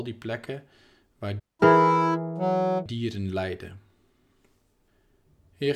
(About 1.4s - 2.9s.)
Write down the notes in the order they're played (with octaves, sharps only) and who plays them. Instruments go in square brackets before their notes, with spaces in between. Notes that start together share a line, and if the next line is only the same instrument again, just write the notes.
[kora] E3 G#4 A#4 [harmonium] E4
[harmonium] F#3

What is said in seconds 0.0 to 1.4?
die plekken waar